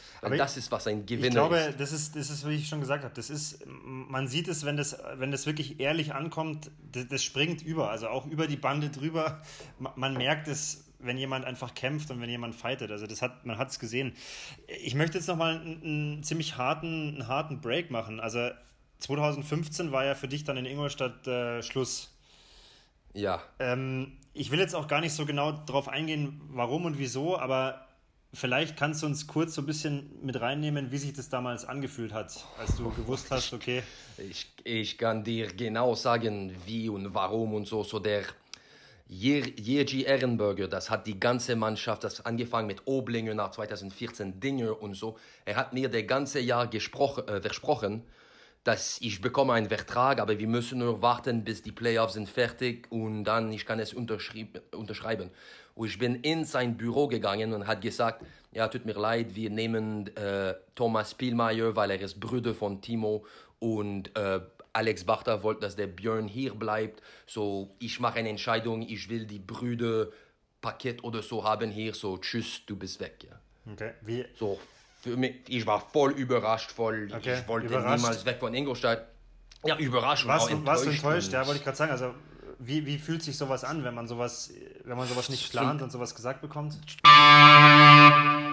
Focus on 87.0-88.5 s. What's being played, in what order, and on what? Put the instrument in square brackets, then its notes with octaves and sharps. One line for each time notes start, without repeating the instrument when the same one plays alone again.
[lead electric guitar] D3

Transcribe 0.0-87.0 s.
Weil Aber das ist, was ein Gewinner ist. Ich glaube, ist. das ist, das ist, wie ich schon gesagt habe, das ist, man sieht es, wenn das, wenn das wirklich ehrlich ankommt, das, das springt über, also auch über die Bande drüber. Man merkt es, wenn jemand einfach kämpft und wenn jemand fightet. Also das hat, man hat es gesehen. Ich möchte jetzt nochmal einen, einen ziemlich harten, einen harten Break machen. Also 2015 war ja für dich dann in Ingolstadt äh, Schluss. Ja. Ähm, ich will jetzt auch gar nicht so genau darauf eingehen, warum und wieso, aber vielleicht kannst du uns kurz so ein bisschen mit reinnehmen, wie sich das damals angefühlt hat, als du gewusst hast, okay. Ich, ich kann dir genau sagen, wie und warum und so. So der Jerzy Ehrenberger, das hat die ganze Mannschaft, das angefangen mit Oblinger nach 2014, Dinger und so. Er hat mir das ganze Jahr gesprochen, äh, versprochen, dass ich bekomme einen Vertrag, aber wir müssen nur warten, bis die Playoffs sind fertig und dann ich kann es unterschreiben. Und ich bin in sein Büro gegangen und hat gesagt, ja, tut mir leid, wir nehmen äh, Thomas Spielmeier, weil er ist Bruder von Timo und äh, Alex Bachter wollte, dass der Björn hier bleibt. So, ich mache eine Entscheidung, ich will die Brüder Paket oder so haben hier, so tschüss, du bist weg. Ja. Okay, wie? So, für mich, ich war voll überrascht, voll, okay. ich wollte überrascht. niemals weg von Ingolstadt. Ja, überrascht. Du, warst du enttäuscht? Ja, wollte ich gerade sagen. Also, wie, wie fühlt sich sowas an, wenn man sowas, wenn man sowas nicht plant zum, und sowas gesagt bekommt?